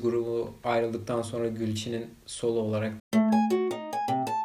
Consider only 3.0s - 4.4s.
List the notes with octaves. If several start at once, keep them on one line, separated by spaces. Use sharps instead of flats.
A3
G#5
F#4
D#4
G#5
C3
A5